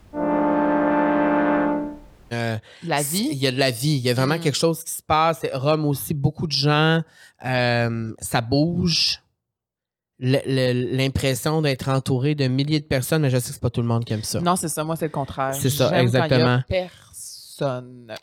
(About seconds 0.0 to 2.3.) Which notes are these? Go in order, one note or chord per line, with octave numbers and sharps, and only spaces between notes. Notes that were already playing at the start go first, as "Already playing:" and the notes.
G#2 F3 A3 D4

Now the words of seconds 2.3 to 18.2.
euh, La Il vie. y a de la vie. Il y a vraiment Mm. quelque chose qui se passe. Rome aussi, beaucoup de gens. euh, ça bouge. L'impression d'être entouré de milliers de personnes, mais je sais que c'est pas tout le monde qui aime ça. Non, c'est ça. Moi, c'est le contraire. C'est ça, J'aime quand il y a exactement. Personne.